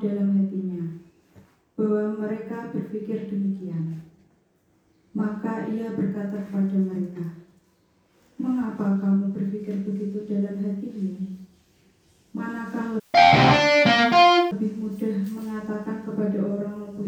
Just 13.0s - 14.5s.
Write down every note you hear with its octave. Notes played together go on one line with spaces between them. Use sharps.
F5 G5
D2 C3
D4
A#3
F4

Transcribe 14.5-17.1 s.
lebih mudah mengatakan kepada orang lumpuh